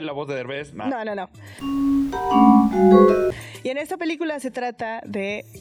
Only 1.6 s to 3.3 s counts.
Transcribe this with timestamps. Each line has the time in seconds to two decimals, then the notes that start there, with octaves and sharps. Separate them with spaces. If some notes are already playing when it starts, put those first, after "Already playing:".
1.61 C#4
2.12 G4 A#4 F#5 A#5 B5
2.30 G#3 A3 C#4 D4 F#5 B5
2.71 G3 G#3 F#4 F5
2.91 F#4 G#4 B4 C5 C#6
3.08 E4 F#4 G4 A#4 D#5 E5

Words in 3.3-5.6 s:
Y en esta película se trata de